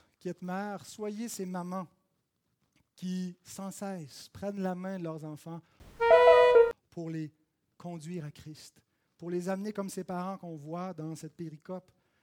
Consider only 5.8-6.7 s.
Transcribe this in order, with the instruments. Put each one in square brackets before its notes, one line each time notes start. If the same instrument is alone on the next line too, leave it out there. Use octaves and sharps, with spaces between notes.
[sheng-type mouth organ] A#4
[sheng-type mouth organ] B4 [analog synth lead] E5
[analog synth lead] E5
D#5
A#4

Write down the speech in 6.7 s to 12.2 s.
pour les conduire à Christ, pour les amener comme ces parents qu'on voit dans cette péricope.